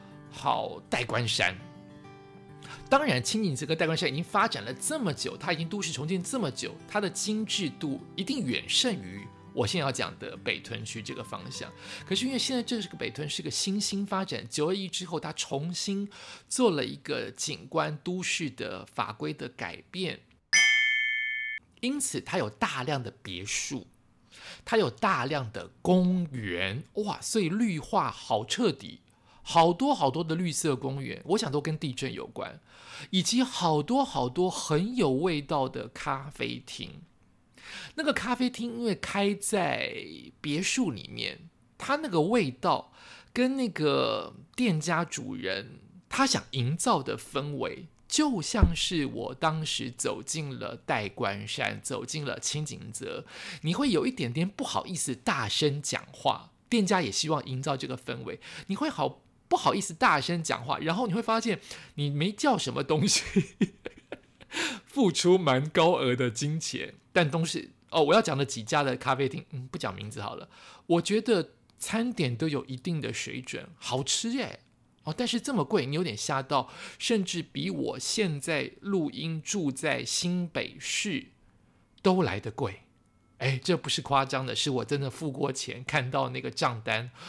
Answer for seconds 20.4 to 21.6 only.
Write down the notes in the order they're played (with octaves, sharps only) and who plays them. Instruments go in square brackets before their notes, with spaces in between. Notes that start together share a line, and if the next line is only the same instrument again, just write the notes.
[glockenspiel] A6 C7 C#7 G7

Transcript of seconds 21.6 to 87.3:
因此它有大量的别墅。它有大量的公园哇，所以绿化好彻底，好多好多的绿色公园，我想都跟地震有关，以及好多好多很有味道的咖啡厅。那个咖啡厅因为开在别墅里面，它那个味道跟那个店家主人他想营造的氛围。就像是我当时走进了代官山，走进了清景泽，你会有一点点不好意思大声讲话。店家也希望营造这个氛围，你会好不好意思大声讲话，然后你会发现你没叫什么东西，付出蛮高额的金钱，但东西哦，我要讲的几家的咖啡厅，嗯，不讲名字好了。我觉得餐点都有一定的水准，好吃耶。哦，但是这么贵，你有点吓到，甚至比我现在录音住在新北市都来得贵。哎，这不是夸张的，是我真的付过钱，看到那个账单，